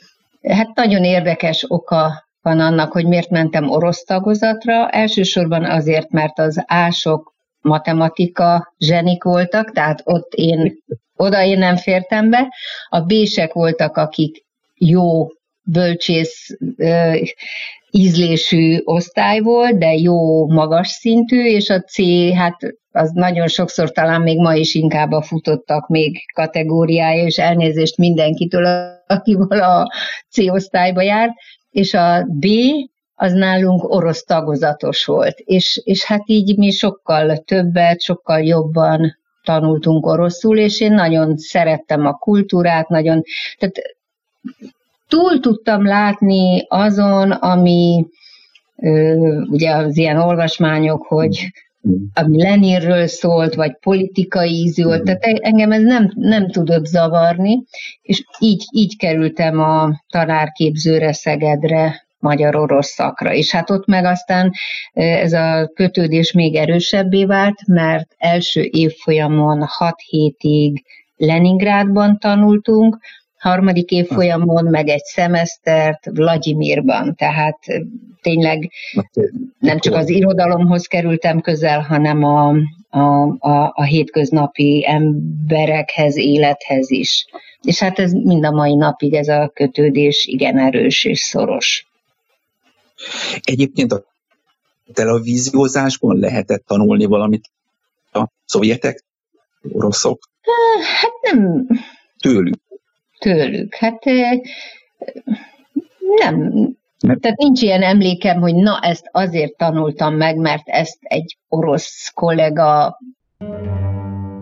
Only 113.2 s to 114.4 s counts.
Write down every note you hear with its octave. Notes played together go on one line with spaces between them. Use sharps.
G#3
G2
G2
G2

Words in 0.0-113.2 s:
hát nagyon érdekes oka van annak, hogy miért mentem orosz tagozatra. Elsősorban azért, mert az ások matematika zsenik voltak, tehát ott én, oda én nem fértem be. A bések voltak, akik jó bölcsész ízlésű osztály volt, de jó magas szintű, és a C, hát az nagyon sokszor talán még ma is inkább a futottak még kategóriája, és elnézést mindenkitől, akivel a C osztályba járt, és a B az nálunk orosz tagozatos volt, és, és hát így mi sokkal többet, sokkal jobban tanultunk oroszul, és én nagyon szerettem a kultúrát, nagyon, tehát túl tudtam látni azon, ami ugye az ilyen olvasmányok, hogy ami Leninről szólt, vagy politikai ízű volt, tehát engem ez nem, nem tudott zavarni, és így, így kerültem a tanárképzőre Szegedre, magyar-orosz szakra. És hát ott meg aztán ez a kötődés még erősebbé vált, mert első évfolyamon 6 hétig Leningrádban tanultunk, harmadik évfolyamon meg egy szemesztert Vladimirban, tehát tényleg nem csak az irodalomhoz kerültem közel, hanem a, a, a, a hétköznapi emberekhez, élethez is. És hát ez mind a mai napig ez a kötődés igen erős és szoros. Egyébként a televíziózásban lehetett tanulni valamit a szovjetek, oroszok? Hát nem. Tőlük tőlük. Hát nem, tehát nincs ilyen emlékem, hogy na ezt azért tanultam meg, mert ezt egy orosz kollega